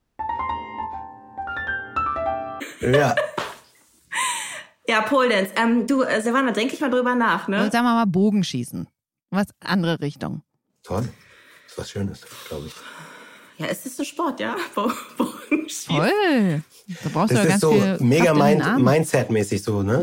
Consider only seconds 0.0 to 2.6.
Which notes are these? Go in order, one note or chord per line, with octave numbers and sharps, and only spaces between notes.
A5
A#5
C6
A#5
A5
G5
G5
F6
A6
G6
E6
D6
E5
G5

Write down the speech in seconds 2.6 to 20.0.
Ja. Ja, Pole Dance. Ähm, du, äh, Silvana, denke ich mal drüber nach, ne? Sagen wir mal Bogenschießen. Was andere Richtung. Toll. Das ist was Schönes, glaube ich. Ja, es ist ein Sport, ja. Toll. Da brauchst das du ja ist ganz so mega Mind, Mindset-mäßig so, ne?